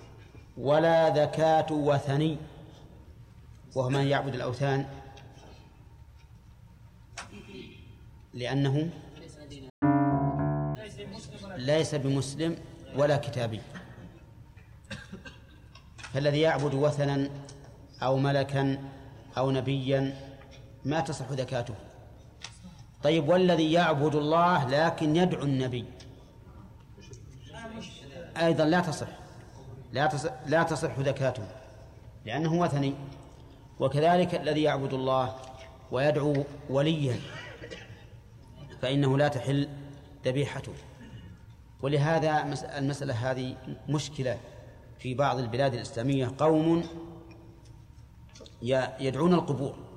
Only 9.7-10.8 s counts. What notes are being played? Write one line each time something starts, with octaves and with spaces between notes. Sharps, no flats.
C#3 D4
D2
D2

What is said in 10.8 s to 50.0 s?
ليس بمسلم ولا كتابي. فالذي يعبد وثنا أو ملكا أو نبيا ما تصح زكاته. طيب والذي يعبد الله لكن يدعو النبي. أيضا لا تصح. لا تصح, لا تصح زكاته لأنه وثني. وكذلك الذي يعبد الله ويدعو وليا فإنه لا تحل ذبيحته. ولهذا المسألة هذه مشكلة في بعض البلاد الإسلامية. قوم يدعون القبور